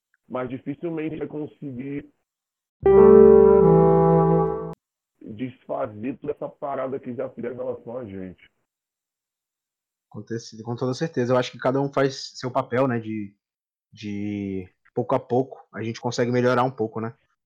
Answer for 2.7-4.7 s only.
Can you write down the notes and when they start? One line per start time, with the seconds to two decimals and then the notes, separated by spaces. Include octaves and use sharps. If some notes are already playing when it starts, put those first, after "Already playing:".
2.83 C#2 G3 G4
2.97 A3
3.61 E3